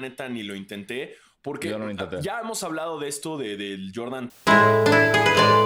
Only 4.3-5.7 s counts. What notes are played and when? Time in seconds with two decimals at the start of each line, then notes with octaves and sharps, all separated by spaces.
4.47 A2 G#3 E4
4.86 D4
4.92 E4
5.14 G#4
5.26 B4
5.35 A2 G#3 D5